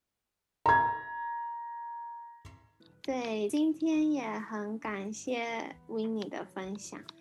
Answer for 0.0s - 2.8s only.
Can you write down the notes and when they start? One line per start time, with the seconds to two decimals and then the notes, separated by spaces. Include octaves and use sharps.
0.66 A#5 G#6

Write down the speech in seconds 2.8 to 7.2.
对，今天也很感谢 w i n n e 的分享。